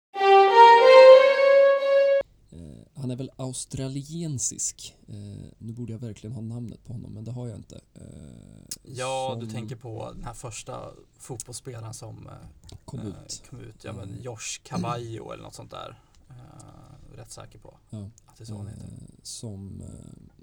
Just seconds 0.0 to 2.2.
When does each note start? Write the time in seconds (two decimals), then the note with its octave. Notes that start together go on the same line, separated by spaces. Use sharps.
0.19 G4
0.52 A#4
0.83 C5
1.16 C#5
1.79 C#5